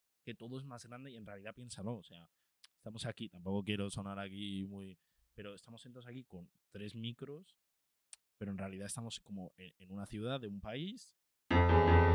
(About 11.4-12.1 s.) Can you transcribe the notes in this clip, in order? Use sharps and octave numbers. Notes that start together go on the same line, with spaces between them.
F2
E2
F2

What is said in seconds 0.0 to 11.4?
que todo es más grande y en realidad piénsalo, o sea, estamos aquí, tampoco quiero sonar aquí muy... Pero estamos sentados aquí con tres micros, pero en realidad estamos como en, en una ciudad de un país,